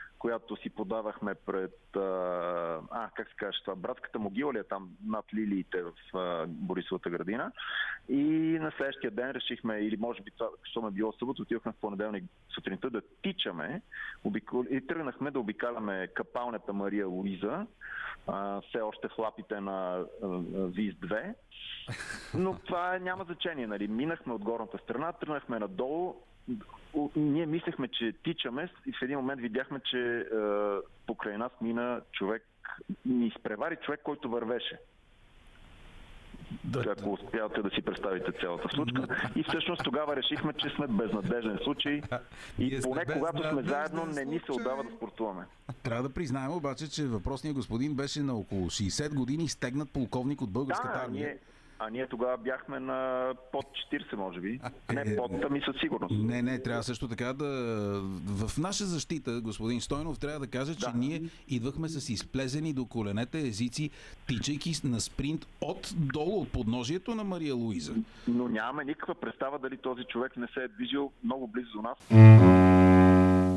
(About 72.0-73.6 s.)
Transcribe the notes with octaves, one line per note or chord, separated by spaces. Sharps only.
A2
F#2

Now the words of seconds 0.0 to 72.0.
която си подавахме пред, а, как се каже това, братската могила ли е там над лилиите в Борисовата градина. И на следващия ден решихме, или може би това, що ме било събота, отидохме в понеделник сутринта да тичаме обикол... и тръгнахме да обикаляме капалнята Мария Луиза, все още в лапите на а, а, ВИЗ-2. Но това няма значение, нали? Минахме от горната страна, тръгнахме надолу. Ние мислехме, че тичаме и в един момент видяхме, че е, покрай нас мина човек, ни изпревари човек, който вървеше. Да, ако успявате да си представите цялата случка. И всъщност тогава решихме, че сме безнадежен случай и поне когато сме безнадежден заедно, не ни се отдава да спортуваме. Трябва да признаем обаче, че въпросният господин беше на около 60 години стегнат полковник от българската Да, армия. ние, а ние тогава бяхме на под 40, може би. Не Е, под, ами със сигурност. Не, не, трябва също така да... В наша защита, господин Стойнов, трябва да кажа, че Да. ние идвахме с изплезени до коленете езици, тичайки на спринт от долу, от подножието на Мария Луиза. Но нямаме никаква представа дали този човек не се е движил много близо до нас